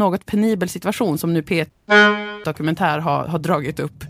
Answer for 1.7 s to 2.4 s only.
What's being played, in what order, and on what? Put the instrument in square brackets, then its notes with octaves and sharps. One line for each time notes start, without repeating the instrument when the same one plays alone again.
[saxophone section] G#3